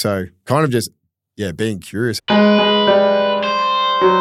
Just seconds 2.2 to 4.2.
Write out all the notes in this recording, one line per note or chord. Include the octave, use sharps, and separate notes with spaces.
G#3 B4
G#3
G3
C5
F#3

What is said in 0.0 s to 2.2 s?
So kind of just yeah, being curious.